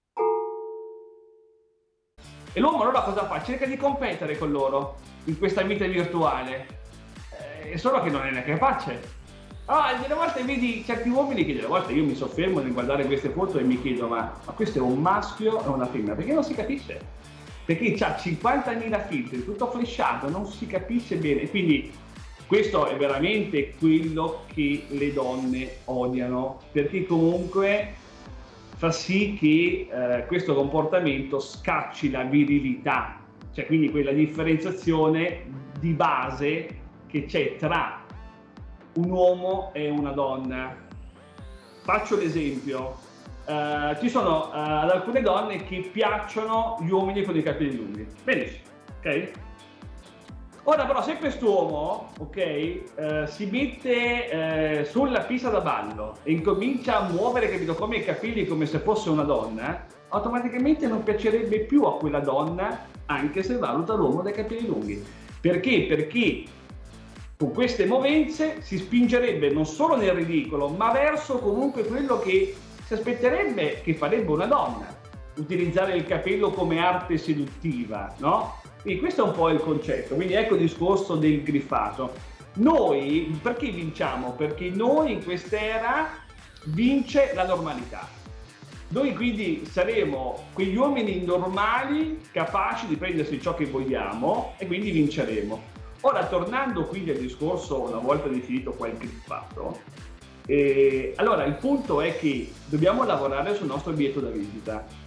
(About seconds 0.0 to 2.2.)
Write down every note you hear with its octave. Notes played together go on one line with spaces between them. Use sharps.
F4 F#4 A4 F#5 G#5 A#5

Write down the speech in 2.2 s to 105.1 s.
E l'uomo allora cosa fa? Cerca di competere con loro in questa vita virtuale. Eh, solo che non è neanche capace. Ah, delle volte vedi certi uomini che delle volte io mi soffermo nel guardare queste foto e mi chiedo ma, ma questo è un maschio o una femmina? Perché non si capisce. Perché ha 50.000 filtri, tutto flashato, non si capisce bene. Quindi questo è veramente quello che le donne odiano, perché comunque fa sì che eh, questo comportamento scacci la virilità, cioè quindi quella differenziazione di base che c'è tra un uomo e una donna. Faccio l'esempio, uh, ci sono uh, alcune donne che piacciono gli uomini con i capelli lunghi, benissimo, ok? Ora però se quest'uomo, ok, eh, si mette eh, sulla pista da ballo e incomincia a muovere, capito, come i capelli come se fosse una donna, automaticamente non piacerebbe più a quella donna anche se valuta l'uomo dai capelli lunghi. Perché? Perché con queste movenze si spingerebbe non solo nel ridicolo, ma verso comunque quello che si aspetterebbe che farebbe una donna. Utilizzare il capello come arte seduttiva, no? Quindi questo è un po' il concetto, quindi ecco il discorso del griffato. Noi perché vinciamo? Perché noi in quest'era vince la normalità. Noi quindi saremo quegli uomini normali capaci di prendersi ciò che vogliamo e quindi vinceremo. Ora, tornando quindi al discorso, una volta definito qua il griffato, eh, allora il punto è che dobbiamo lavorare sul nostro biglietto da visita,